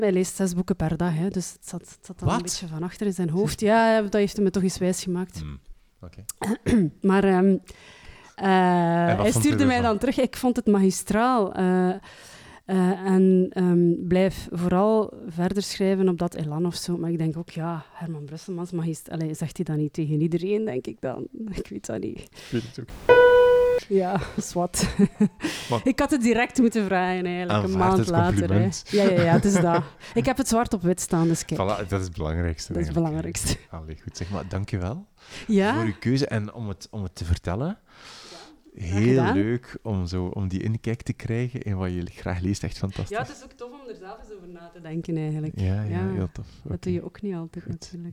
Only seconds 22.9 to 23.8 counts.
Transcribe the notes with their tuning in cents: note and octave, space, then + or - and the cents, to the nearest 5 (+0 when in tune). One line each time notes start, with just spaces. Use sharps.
B4 -10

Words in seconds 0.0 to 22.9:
Hij leest zes boeken per dag. Hè, dus het zat, het zat dan een beetje van achter in zijn hoofd. Ja, dat heeft hij me toch eens wijs gemaakt. Hmm. Oké. Maar ehm, eh, hij stuurde mij dan terug. Ik vond het magistraal. eh, eh, en ehm, blijf vooral verder schrijven op dat elan of zo. Maar ik denk ook, ja, Herman Brusselmans, magist Allee, zegt hij dat niet tegen iedereen, denk ik dan. Ik weet dat niet. Ik weet het ook.